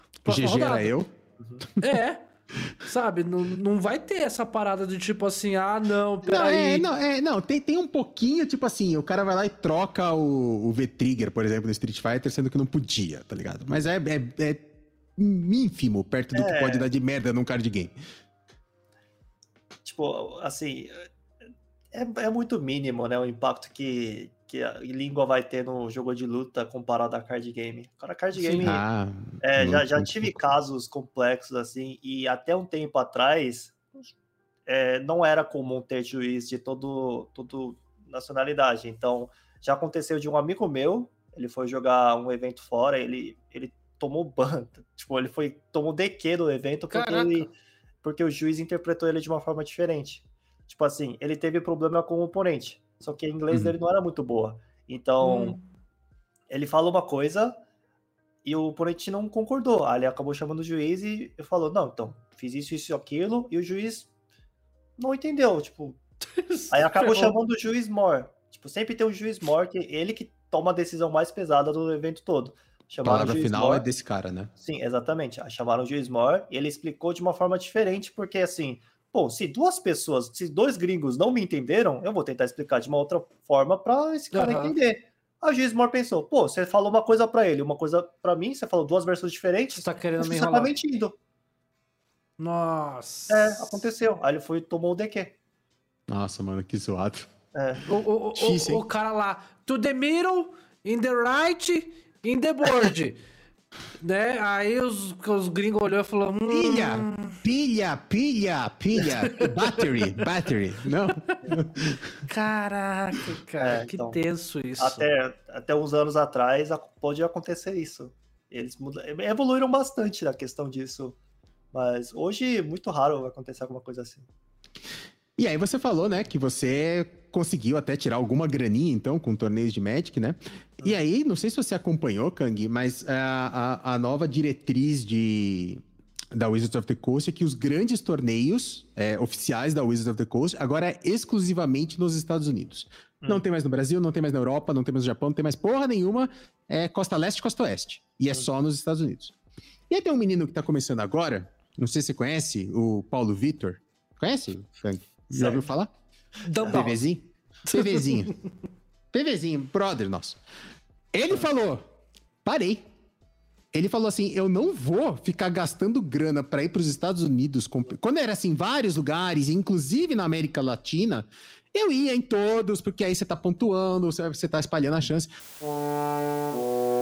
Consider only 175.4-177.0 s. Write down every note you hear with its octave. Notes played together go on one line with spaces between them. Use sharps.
D3
B2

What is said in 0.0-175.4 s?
GG era eu. É. Sabe, não, não vai ter essa parada de tipo assim, ah, não, peraí. Não, é, não, é, não tem, tem um pouquinho, tipo assim, o cara vai lá e troca o, o V-Trigger, por exemplo, no Street Fighter, sendo que não podia, tá ligado? Mas é, é, é ínfimo perto do é. que pode dar de merda num card game tipo, assim, é, é muito mínimo, né, o impacto que, que a língua vai ter no jogo de luta comparado a card game. Cara, card game, ah, é, já, já tive casos complexos, assim, e até um tempo atrás, é, não era comum ter juiz de todo, todo nacionalidade, então já aconteceu de um amigo meu, ele foi jogar um evento fora, ele, ele tomou ban, tipo, ele foi, tomou DQ do evento porque Caraca. ele porque o juiz interpretou ele de uma forma diferente. Tipo assim, ele teve problema com o oponente, só que a inglês uhum. dele não era muito boa. Então, uhum. ele falou uma coisa e o oponente não concordou. Aí ele acabou chamando o juiz e falou: Não, então, fiz isso, isso e aquilo, e o juiz não entendeu. Tipo, aí acabou chamando o juiz mor. Tipo, sempre tem um juiz mor, que ele que toma a decisão mais pesada do evento todo. Chamaram a palavra final é desse cara, né? Sim, exatamente. Chamaram o juiz Moore e ele explicou de uma forma diferente, porque assim, pô, se duas pessoas, se dois gringos não me entenderam, eu vou tentar explicar de uma outra forma para esse cara uhum. entender. A juiz Moore pensou, pô, você falou uma coisa para ele, uma coisa para mim, você falou duas versões diferentes. Você tá querendo me enrolar. Você tá mentindo. Nossa. É, aconteceu. Aí ele foi tomou o DQ. Nossa, mano, que zoado. É. O, o, o, o, cara lá, to the middle, in the right, in the board. né? Aí os, os gringos olhou e falou: hum... Pilha, pilha, pilha, pilha, battery, battery, não? Caraca, cara, é, que então, tenso isso. Até, até uns anos atrás pode acontecer isso. Eles evoluíram bastante na questão disso. Mas hoje, muito raro acontecer alguma coisa assim. E aí você falou, né, que você conseguiu até tirar alguma graninha, então, com torneios de Magic, né? E aí, não sei se você acompanhou, Kang, mas a, a, a nova diretriz de, da Wizards of the Coast é que os grandes torneios é, oficiais da Wizards of the Coast agora é exclusivamente nos Estados Unidos. Hum. Não tem mais no Brasil, não tem mais na Europa, não tem mais no Japão, não tem mais porra nenhuma. É costa leste, costa oeste. E é hum. só nos Estados Unidos. E aí tem um menino que tá começando agora, não sei se você conhece, o Paulo Vitor. Conhece, Kang? Já ouviu falar? PVzinho? PVzinho. PVzinho, brother nosso. Ele falou: parei. Ele falou assim: eu não vou ficar gastando grana para ir para os Estados Unidos. Quando era assim, vários lugares, inclusive na América Latina, eu ia em todos, porque aí você tá pontuando, você tá espalhando a chance.